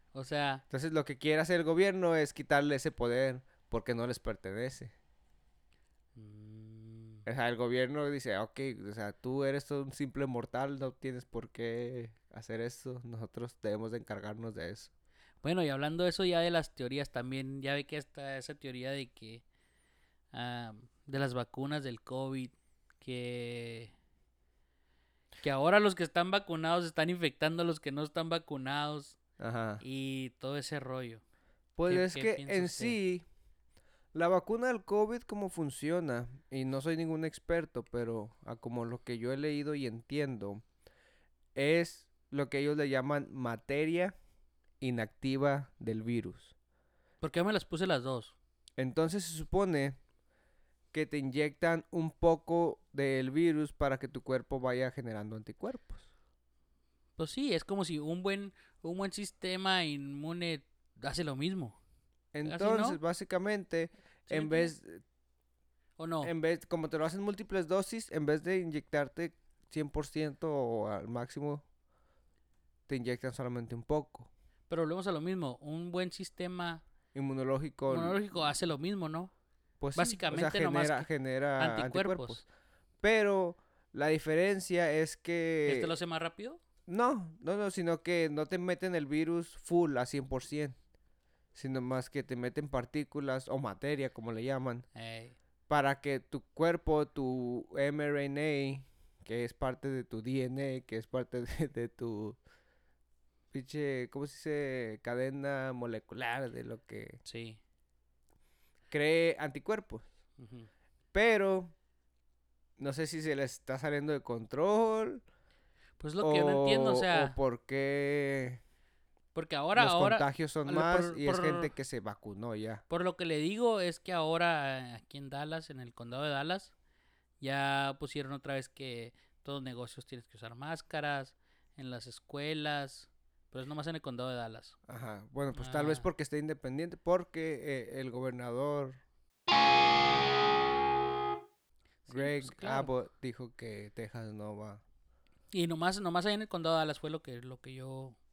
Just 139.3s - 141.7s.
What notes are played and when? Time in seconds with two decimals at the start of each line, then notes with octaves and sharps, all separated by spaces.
139.48 F4 G#4